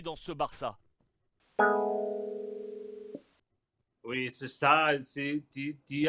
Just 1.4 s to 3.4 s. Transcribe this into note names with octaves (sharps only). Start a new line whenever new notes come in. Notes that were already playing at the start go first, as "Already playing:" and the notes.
G#3 A3 B3 G#5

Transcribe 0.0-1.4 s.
dans ce Barça?